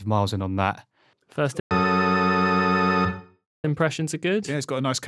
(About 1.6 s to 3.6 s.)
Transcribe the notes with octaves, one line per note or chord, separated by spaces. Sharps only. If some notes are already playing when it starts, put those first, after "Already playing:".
F#2 A4 D#6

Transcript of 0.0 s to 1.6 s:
of miles in on that. First